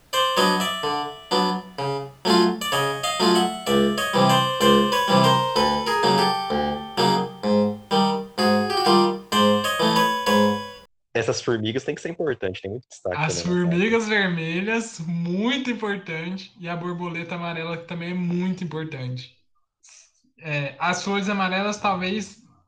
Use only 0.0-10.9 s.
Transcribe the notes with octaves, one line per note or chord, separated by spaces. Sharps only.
C5 D5
F#3 B3 D4 C#5 D#5
D5 E5
D3
F#3 B3 D4
C#3
F#3 A3 C#4 F4
D5
C#3 C#5 D#5
D#5 F5
F#3 A3 C#4 F4
E5 F#5
C#2 D5 E5
C#5 D#5
C3 E3 G3
C5 D5
C#2 C5 D5
B4 C#5
C3 E3 G3
A#4 C5
D2 A4 B4
G#4 A#4
C#3 F#3 A#3 D#4
G4 A4
D2
C#3 F#3 A#3 D#4
G#2
D#3 G3
G#2 F#4 G#4
G4
F#4
D#3 G3 F4 G4
G#2 C5 D5
C#5 D#5
E3 A3
B4 C#5
G#2 B4 C#5